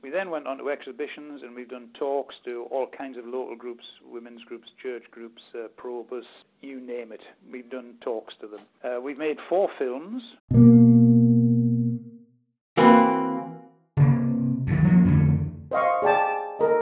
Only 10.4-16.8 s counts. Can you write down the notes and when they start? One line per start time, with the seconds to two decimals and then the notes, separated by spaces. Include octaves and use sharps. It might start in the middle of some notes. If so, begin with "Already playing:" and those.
10.51 B2 A#3
12.77 E3 A#3 C4 F#4 B4
13.97 C3 A#3
14.67 D2 D#3
14.85 F3 F#3 A#3 C#4
15.04 F2 D3 E3 A3
15.71 C5 D#5 F5 C#6
16.02 G#4 D5 G5 A5
16.59 A4 A#4 D#5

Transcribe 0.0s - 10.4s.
We then went on to exhibitions and we've done talks to all kinds of local groups, women's groups, church groups, uh, Probus, you name it. We've done talks to them. Uh, we've made four films.